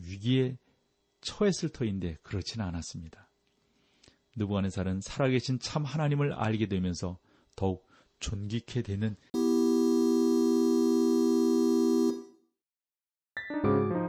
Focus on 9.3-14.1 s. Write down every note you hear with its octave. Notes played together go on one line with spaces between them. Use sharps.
B3 E4 G4
A6 B6
D4 D#4
G#2 C#3 G#3 C4 F#4 D6
G#4
F3 D#4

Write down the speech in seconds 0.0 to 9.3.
위기에 처했을 터인데 그렇지는 않았습니다. 느부갓네살은 살아계신 참 하나님을 알게 되면서 더욱 존귀케 되는